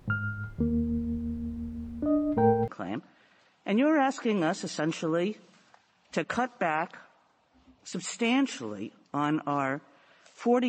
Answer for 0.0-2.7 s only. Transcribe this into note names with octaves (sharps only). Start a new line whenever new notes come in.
G#2 F6
D#2 A#3
D4 D#5
A2 A3 A#4 G5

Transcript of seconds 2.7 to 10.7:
claim. And you're asking us essentially to cut back substantially on our 40